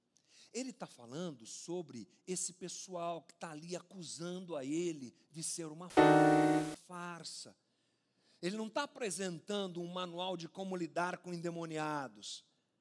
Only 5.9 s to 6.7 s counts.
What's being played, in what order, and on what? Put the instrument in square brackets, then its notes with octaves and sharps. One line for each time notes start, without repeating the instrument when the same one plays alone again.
[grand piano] D#3 D4 D#4 F#4 A4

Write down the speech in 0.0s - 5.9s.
Ele está falando sobre esse pessoal que está ali acusando a ele de ser uma